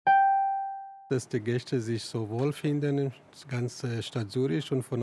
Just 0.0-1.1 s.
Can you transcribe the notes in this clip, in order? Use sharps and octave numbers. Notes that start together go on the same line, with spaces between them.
G5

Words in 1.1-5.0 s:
dass die Gäste sich so wohlfinden in der ganzen Stadt Zürich und von